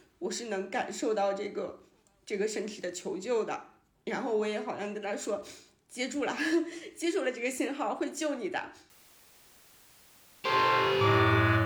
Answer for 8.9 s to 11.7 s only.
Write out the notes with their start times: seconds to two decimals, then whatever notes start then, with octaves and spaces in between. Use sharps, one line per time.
10.45 B2 G4 A4 C5
11.01 F#2 A2 F#3 G#3 D6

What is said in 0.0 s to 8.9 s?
我是能感受到这个这个身体的求救的。然后我也好像跟他说，接住了，接住了这个信号，会救你的，